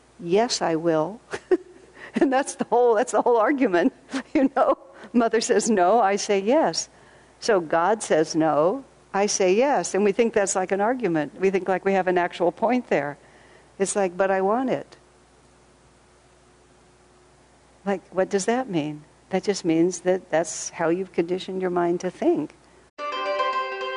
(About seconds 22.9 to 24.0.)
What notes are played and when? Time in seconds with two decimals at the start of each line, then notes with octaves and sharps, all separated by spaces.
22.98 D4 D5
23.12 G4 C5
23.26 D5
23.35 G4 C5
23.52 G4 C5
23.72 G4
23.81 C5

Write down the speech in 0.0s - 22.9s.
Yes, I will. and that's the whole that's the whole argument. you know? Mother says no, I say yes. So God says no, I say yes. And we think that's like an argument. We think like we have an actual point there. It's like, but I want it. Like, what does that mean? That just means that that's how you've conditioned your mind to think.